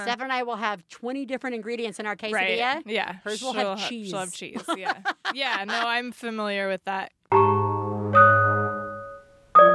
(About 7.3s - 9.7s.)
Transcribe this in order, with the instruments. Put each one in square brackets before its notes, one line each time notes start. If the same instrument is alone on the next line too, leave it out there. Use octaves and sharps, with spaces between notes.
[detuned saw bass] G#2 [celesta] G4 A5 C#6 [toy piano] A#5
[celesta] C#5 D#6 F#6
[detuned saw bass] F3 [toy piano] D5 D#6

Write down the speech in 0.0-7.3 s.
Steph and I will have 20 different ingredients in our quesadilla. Right. Yeah. Hers will She'll have cheese. She'll have cheese. Yeah. yeah. No, I'm familiar with that.